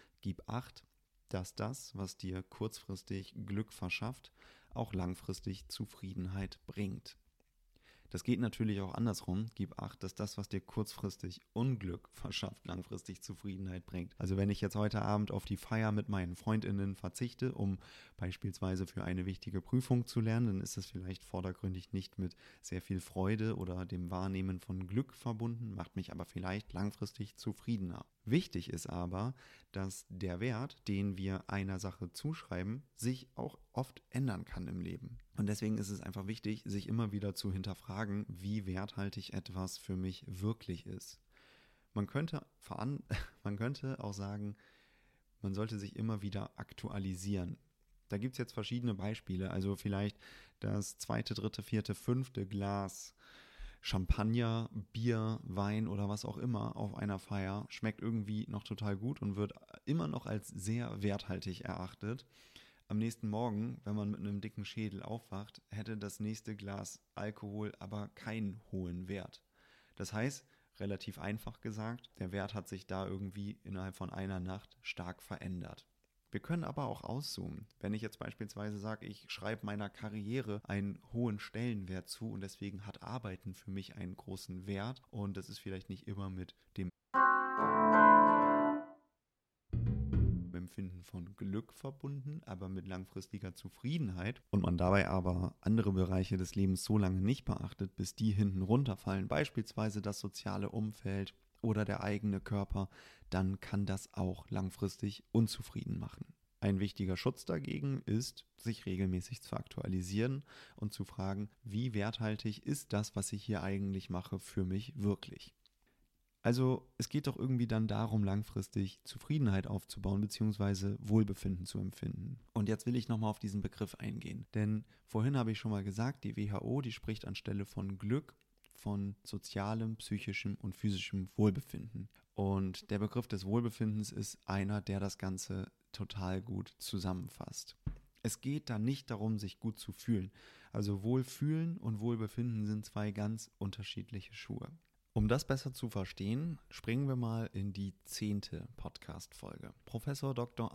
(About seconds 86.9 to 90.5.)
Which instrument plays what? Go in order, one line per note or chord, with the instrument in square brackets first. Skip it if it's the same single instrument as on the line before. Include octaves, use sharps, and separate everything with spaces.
[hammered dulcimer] C4 F#4
A2 D3 E3
A4 B4 C5 D5
D4 D5 E5
B2
[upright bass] A#2
C#2
D1 A1
F2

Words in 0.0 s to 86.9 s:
gib acht, dass das, was dir kurzfristig Glück verschafft, auch langfristig Zufriedenheit bringt. Das geht natürlich auch andersrum. Gib acht, dass das, was dir kurzfristig Unglück verschafft, langfristig Zufriedenheit bringt. Also wenn ich jetzt heute Abend auf die Feier mit meinen Freundinnen verzichte, um beispielsweise für eine wichtige Prüfung zu lernen, dann ist das vielleicht vordergründig nicht mit sehr viel Freude oder dem Wahrnehmen von Glück verbunden, macht mich aber vielleicht langfristig zufriedener. Wichtig ist aber, dass der Wert, den wir einer Sache zuschreiben, sich auch oft ändern kann im Leben. Und deswegen ist es einfach wichtig, sich immer wieder zu hinterfragen, wie werthaltig etwas für mich wirklich ist. Man könnte, voran, man könnte auch sagen, man sollte sich immer wieder aktualisieren. Da gibt es jetzt verschiedene Beispiele. Also vielleicht das zweite, dritte, vierte, fünfte Glas Champagner, Bier, Wein oder was auch immer auf einer Feier schmeckt irgendwie noch total gut und wird immer noch als sehr werthaltig erachtet. Am nächsten Morgen, wenn man mit einem dicken Schädel aufwacht, hätte das nächste Glas Alkohol aber keinen hohen Wert. Das heißt, relativ einfach gesagt, der Wert hat sich da irgendwie innerhalb von einer Nacht stark verändert. Wir können aber auch auszoomen. Wenn ich jetzt beispielsweise sage, ich schreibe meiner Karriere einen hohen Stellenwert zu und deswegen hat Arbeiten für mich einen großen Wert und das ist vielleicht nicht immer mit dem